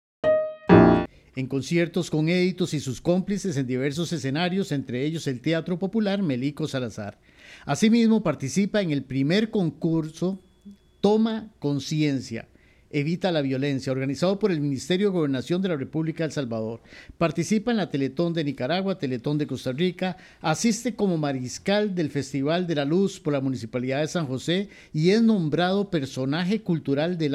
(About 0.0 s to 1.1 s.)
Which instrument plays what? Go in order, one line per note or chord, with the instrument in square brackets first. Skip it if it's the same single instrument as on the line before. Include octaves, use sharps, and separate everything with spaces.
[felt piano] D#5
[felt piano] A#1 E4 G4 [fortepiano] F2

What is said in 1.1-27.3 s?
En conciertos con éditos y sus cómplices en diversos escenarios, entre ellos el Teatro Popular Melico Salazar. Asimismo, participa en el primer concurso Toma Conciencia, Evita la Violencia, organizado por el Ministerio de Gobernación de la República de El Salvador. Participa en la Teletón de Nicaragua, Teletón de Costa Rica, asiste como mariscal del Festival de la Luz por la Municipalidad de San José y es nombrado Personaje Cultural del